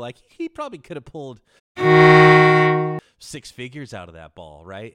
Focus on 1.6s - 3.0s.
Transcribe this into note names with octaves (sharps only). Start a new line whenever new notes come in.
D#3 F#4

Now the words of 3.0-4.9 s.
six figures out of that ball, right?